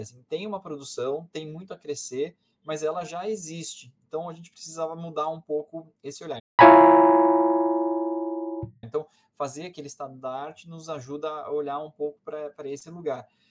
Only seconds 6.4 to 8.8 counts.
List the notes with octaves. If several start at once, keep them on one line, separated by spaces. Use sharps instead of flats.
E4 F4 C#5 G#5 A#5 B5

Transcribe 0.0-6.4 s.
Assim, tem uma produção, tem muito a crescer, mas ela já existe. Então, a gente precisava mudar um pouco esse olhar.